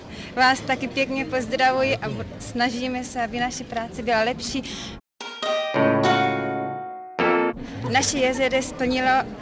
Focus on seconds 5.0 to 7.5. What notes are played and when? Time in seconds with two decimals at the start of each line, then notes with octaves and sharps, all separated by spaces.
5.21 A#4
5.42 G4 D#5
5.74 C#2 A2
6.03 D#4 F#4 F5
7.19 F2 A#3 A4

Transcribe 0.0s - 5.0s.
vás taky pěkně pozdravuji a snažíme se, aby naše práce byla lepší.